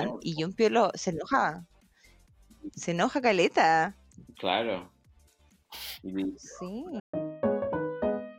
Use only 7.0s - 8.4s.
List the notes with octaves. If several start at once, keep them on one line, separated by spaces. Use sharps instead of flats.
D#3 D#5
G#3 B3 C#5
C#5
D#3 B4
G#3 B3 D#5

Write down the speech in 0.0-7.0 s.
Claro. Y Yumpio lo, se enoja. Se enoja Caleta. Claro. Y Sí.